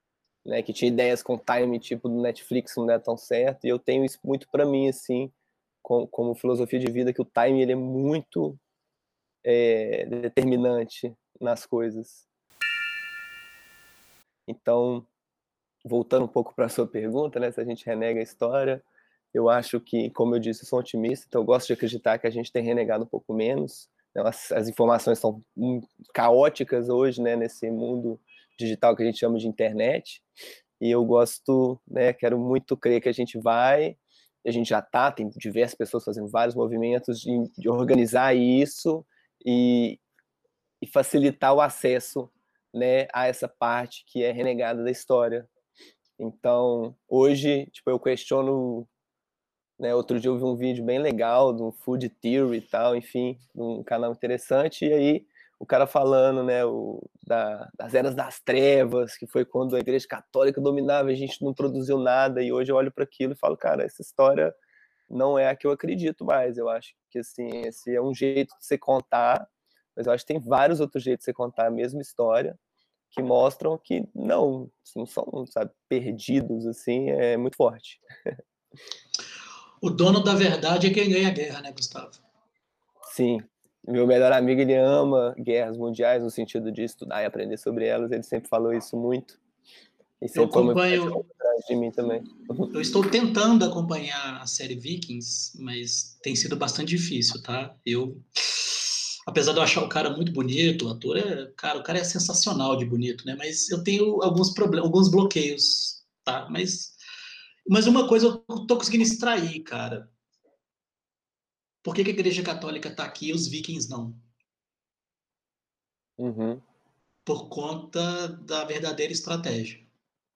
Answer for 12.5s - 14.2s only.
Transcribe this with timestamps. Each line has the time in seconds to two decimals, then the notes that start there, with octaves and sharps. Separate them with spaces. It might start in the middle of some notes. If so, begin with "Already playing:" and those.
12.61 F6 A6 A#6 D7 E7 F7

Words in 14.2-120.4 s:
Então, voltando um pouco para a sua pergunta, né, se a gente renega a história, eu acho que, como eu disse, eu sou otimista, então eu gosto de acreditar que a gente tem renegado um pouco menos. As, as informações são caóticas hoje, né, nesse mundo digital que a gente chama de internet, e eu gosto, né, quero muito crer que a gente vai, a gente já está, tem diversas pessoas fazendo vários movimentos de, de organizar isso e, e facilitar o acesso né, a essa parte que é renegada da história. Então, hoje, tipo, eu questiono, né, outro dia eu vi um vídeo bem legal do Food Theory e tal, enfim, um canal interessante, e aí o cara falando, né, o, da, das eras das trevas, que foi quando a igreja católica dominava, a gente não produziu nada, e hoje eu olho para aquilo e falo, cara, essa história não é a que eu acredito mais, eu acho que, assim, esse é um jeito de você contar, mas eu acho que tem vários outros jeitos de você contar a mesma história, que mostram que não, não são, sabe, perdidos, assim, é muito forte. O dono da verdade é quem ganha a guerra, né, Gustavo? Sim. Meu melhor amigo, ele ama guerras mundiais, no sentido de estudar e aprender sobre elas, ele sempre falou isso muito. E sempre eu acompanho de mim também. Eu estou tentando acompanhar a série Vikings, mas tem sido bastante difícil, tá? Eu apesar de eu achar o cara muito bonito, o ator é, cara, o cara é sensacional de bonito, né? Mas eu tenho alguns problemas, alguns bloqueios, tá? Mas, mas uma coisa eu tô conseguindo extrair, cara. Por que, que a Igreja Católica tá aqui e os vikings não? Uhum. Por conta da verdadeira estratégia.